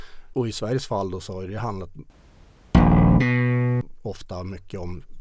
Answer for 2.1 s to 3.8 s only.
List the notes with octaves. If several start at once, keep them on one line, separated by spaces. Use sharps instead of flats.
D#1 A#1
B2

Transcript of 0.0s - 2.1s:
Och i Sveriges fall då så har det handlat